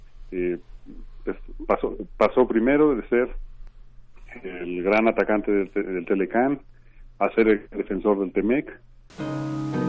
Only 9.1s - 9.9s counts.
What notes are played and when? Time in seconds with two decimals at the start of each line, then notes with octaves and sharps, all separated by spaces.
9.18 C#3 G#3 D#4 D#5
9.72 B2 F#3 B3 D#4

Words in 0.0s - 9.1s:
eh, pues, pasó, pasó primero de ser el gran atacante del, del Telecán a ser el defensor del TEMEC